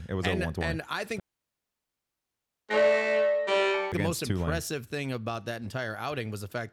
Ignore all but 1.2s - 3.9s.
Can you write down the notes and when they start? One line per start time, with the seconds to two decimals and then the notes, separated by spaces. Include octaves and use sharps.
2.70 A3 D5 A#6
3.47 G3
3.74 A5 C#7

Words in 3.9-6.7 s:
the most Tulane. impressive thing about that entire outing was the fact